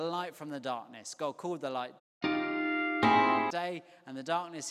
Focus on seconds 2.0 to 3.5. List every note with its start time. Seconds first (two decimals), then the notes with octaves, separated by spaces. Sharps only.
2.24 D#4 F4 G4 F5
3.03 C4 E4 G#4